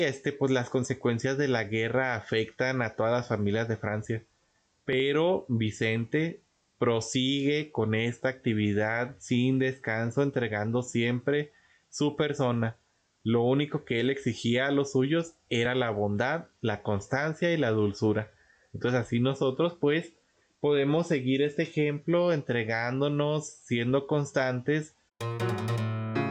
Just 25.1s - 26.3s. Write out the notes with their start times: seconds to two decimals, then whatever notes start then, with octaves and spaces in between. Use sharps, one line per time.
25.21 A#2
25.40 A#2 F#3
25.49 G#2
25.58 A2
25.68 A#2
25.78 A2
26.15 C#3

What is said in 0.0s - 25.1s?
este, pues las consecuencias de la guerra afectan a todas las familias de Francia. Pero Vicente prosigue con esta actividad sin descanso, entregando siempre su persona. Lo único que él exigía a los suyos era la bondad, la constancia y la dulzura. Entonces así nosotros pues podemos seguir este ejemplo entregándonos, siendo constantes,